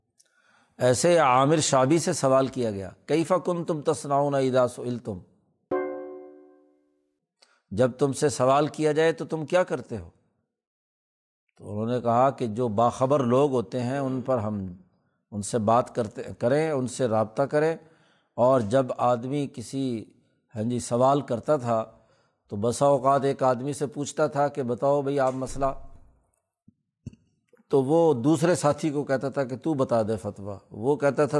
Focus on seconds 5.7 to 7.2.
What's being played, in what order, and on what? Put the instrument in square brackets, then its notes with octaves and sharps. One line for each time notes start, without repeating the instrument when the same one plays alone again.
[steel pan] D4 F#4 C5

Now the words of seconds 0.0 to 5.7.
ایسے عامر شابی سے سوال کیا گیا کئی فکن تم تسناؤن ادا سل تم